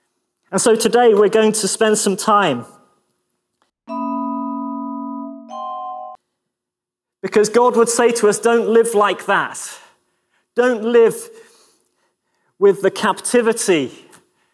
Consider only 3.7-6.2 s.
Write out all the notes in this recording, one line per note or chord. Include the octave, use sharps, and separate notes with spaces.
A#3 C#4 E5 B5 D#6
D#5 F#5 G5 C6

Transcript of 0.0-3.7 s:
And so today we're going to spend some time